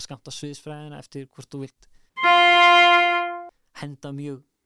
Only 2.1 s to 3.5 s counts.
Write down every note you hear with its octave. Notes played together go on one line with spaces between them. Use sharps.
F4 C6